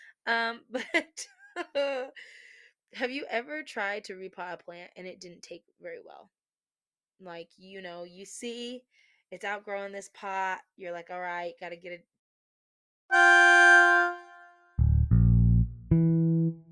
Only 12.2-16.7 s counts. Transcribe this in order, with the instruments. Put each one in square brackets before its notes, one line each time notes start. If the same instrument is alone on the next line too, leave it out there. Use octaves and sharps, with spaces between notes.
[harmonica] F4 G5
[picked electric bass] D1
A#1
E3